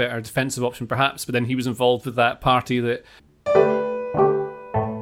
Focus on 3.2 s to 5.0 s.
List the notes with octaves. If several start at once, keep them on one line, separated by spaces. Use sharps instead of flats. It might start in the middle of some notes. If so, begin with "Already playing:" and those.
Already playing: D2
D5
D3 A3 G4 B4
D3 A3 G4
A2 A3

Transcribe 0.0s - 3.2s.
better defensive option perhaps, but then he was involved with that party that